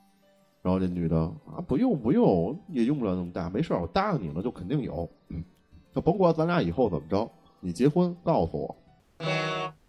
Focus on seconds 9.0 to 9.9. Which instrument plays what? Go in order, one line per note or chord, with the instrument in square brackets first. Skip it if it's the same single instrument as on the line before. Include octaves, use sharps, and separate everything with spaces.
[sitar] E3
D#3
F#3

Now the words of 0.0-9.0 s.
然后这女的啊，不用不用，也用不了那么大，没事，我答应你了，就肯定有。就甭管咱俩以后怎么着，你结婚告诉我，